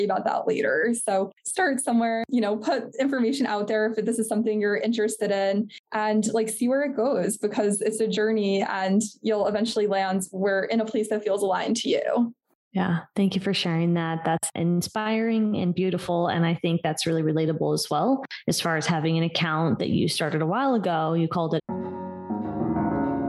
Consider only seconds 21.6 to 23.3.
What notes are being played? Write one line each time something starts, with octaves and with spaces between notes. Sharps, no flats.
F#2
F#2
G#2
D#2 D#3
E2 E3
C#2 C#3
C#2 C#3
A#2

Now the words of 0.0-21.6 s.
about that later. So start somewhere you know put information out there if this is something you're interested in and like see where it goes because it's a journey and you'll eventually land where in a place that feels aligned to you yeah, thank you for sharing that. That's inspiring and beautiful. And I think that's really relatable as well. As far as having an account that you started a while ago, you called it